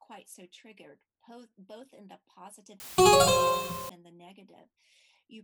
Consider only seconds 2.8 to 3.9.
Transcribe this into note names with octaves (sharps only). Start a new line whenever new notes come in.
F#4
G#4
C#5
F5
C5